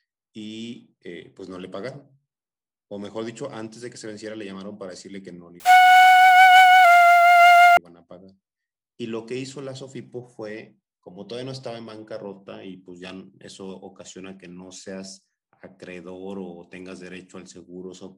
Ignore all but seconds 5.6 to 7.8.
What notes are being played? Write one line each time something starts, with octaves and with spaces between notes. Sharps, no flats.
F#5
F5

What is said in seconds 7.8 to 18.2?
iban a pagar. Y lo que hizo la Sofipo fue, como todavía no estaba en bancarrota y pues ya eso ocasiona que no seas acreedor o tengas derecho al seguro